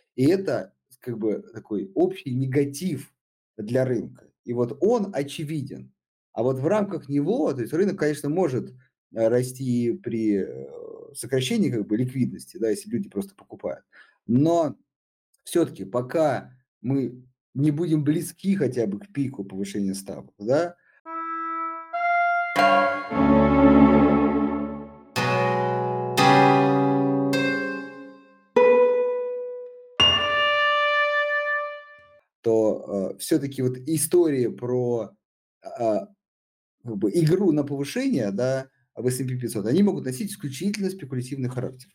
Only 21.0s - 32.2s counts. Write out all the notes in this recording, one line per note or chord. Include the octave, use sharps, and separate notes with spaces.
E4
F5
G2 C#5 F5
D2 C#4 A4
B2 F#3 G#3
C#3 G3 B3 G4 G#4
C5
B4
D5 F7